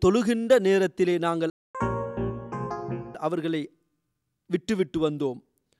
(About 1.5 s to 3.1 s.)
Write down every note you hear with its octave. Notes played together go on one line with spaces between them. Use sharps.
C5
A#1 A#2 G3 A#4 C#5
A#1 A#2 G3
C2 A#2 F3 G#4 C5
F4 G#4
C2 A#2 F3